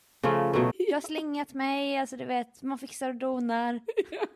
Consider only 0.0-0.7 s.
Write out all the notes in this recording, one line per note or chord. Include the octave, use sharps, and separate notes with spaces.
C#3 F3 A3
B2 F#3 A3